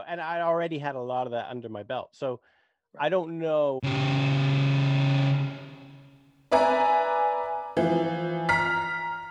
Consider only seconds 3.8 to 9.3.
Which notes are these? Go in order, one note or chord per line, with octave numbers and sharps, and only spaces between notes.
C#3 G4
B4 D5 E5 G#5 A#5
E3 F3
A#5 F6 B6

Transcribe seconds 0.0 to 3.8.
and I already had a lot of that under my belt. So I don't know